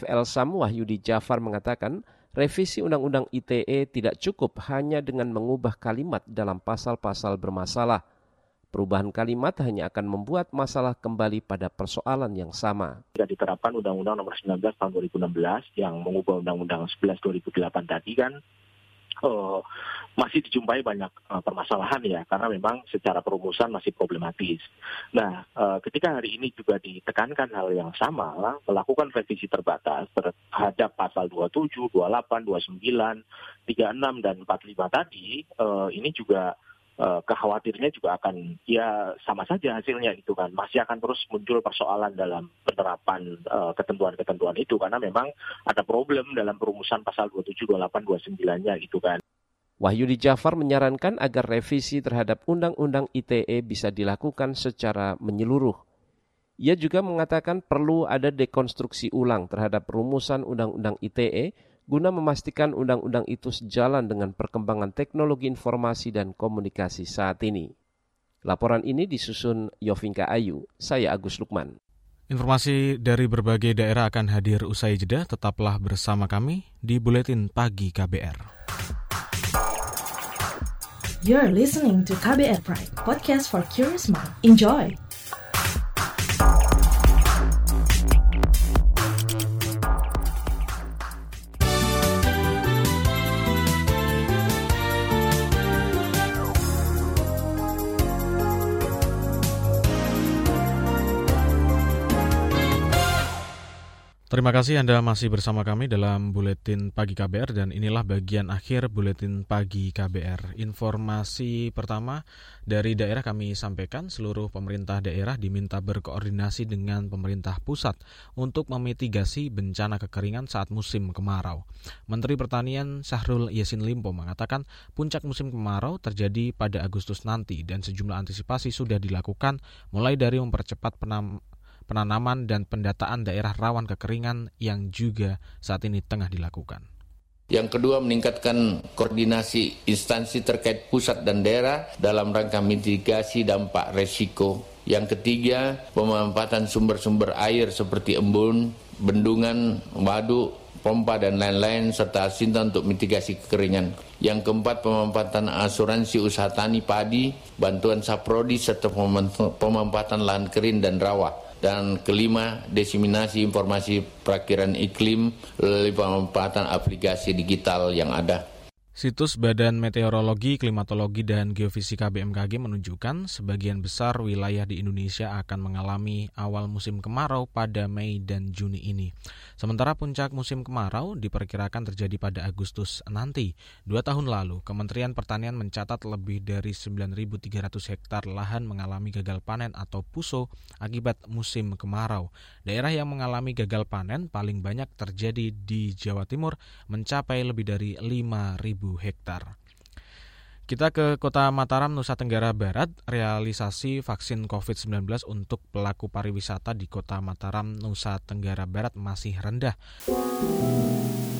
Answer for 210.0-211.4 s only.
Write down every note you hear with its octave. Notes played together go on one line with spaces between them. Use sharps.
B3 C4 F#4 G#4 B4 C5
E3 G#3 A#3 E4 G4
B2 B3 D#4 E5
C3 G#3 A#3